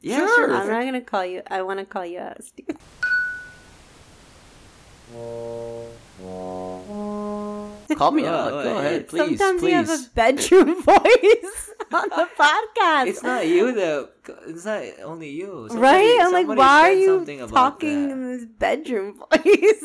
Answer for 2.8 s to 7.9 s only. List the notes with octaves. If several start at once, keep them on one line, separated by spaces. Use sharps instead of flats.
F#6
A#2
F#2
G#3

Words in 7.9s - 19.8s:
Call me Oh, out. oh, Go ahead, please, Sometimes please. you have a bedroom voice on the podcast. It's not you though. It's not only you. Somebody- right. I'm like, why are you talking in this bedroom voice?